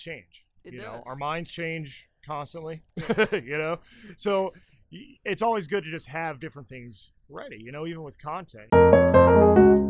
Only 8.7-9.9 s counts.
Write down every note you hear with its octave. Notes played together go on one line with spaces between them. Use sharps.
F2 A#4
F2 C#5
F2 C5
A#4
G#3
G#4
C#2 F#4